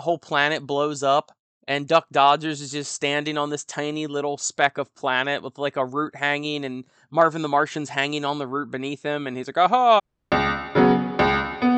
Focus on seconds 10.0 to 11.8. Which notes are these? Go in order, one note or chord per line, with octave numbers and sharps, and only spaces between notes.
C#2
C#3 F#3 B3
C#2
B3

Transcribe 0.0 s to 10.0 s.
whole planet blows up and Duck Dodgers is just standing on this tiny little speck of planet with like a root hanging, and Marvin the Martian's hanging on the root beneath him, and he's like, "Oh,